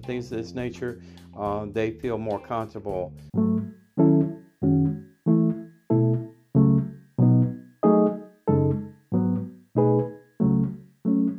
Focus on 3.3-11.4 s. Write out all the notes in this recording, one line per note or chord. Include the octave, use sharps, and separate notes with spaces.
G#2 F#3 A3
D#3 F#3 C#4 E4 A4
F#2 D#3 G#3 C#4 F#4
E3 A3 E4
B2 A3 E4 A4
C#2 C#3 F#3 A3
B2 F#3 B3 D#4
F#3 A3 D#4 G#4 D#5
F#2 C#3 G#3 D#4 A4
G#2 F#3 B3
B2 A3 D#4 G#4 B4
C#2 C#3 F#3 A3
F#3 A3 C#4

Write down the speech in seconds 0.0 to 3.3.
things of this nature, they feel more comfortable.